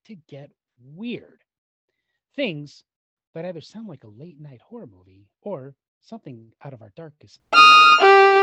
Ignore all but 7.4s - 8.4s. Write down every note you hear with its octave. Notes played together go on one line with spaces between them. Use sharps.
D#6 F6
G4